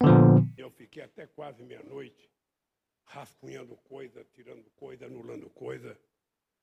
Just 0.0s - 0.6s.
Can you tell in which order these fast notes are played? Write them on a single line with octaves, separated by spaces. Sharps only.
B3 D3 F3 A#2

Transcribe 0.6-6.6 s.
eu fiquei até quase meia-noite rascunhando coisa, tirando coisa, anulando coisa.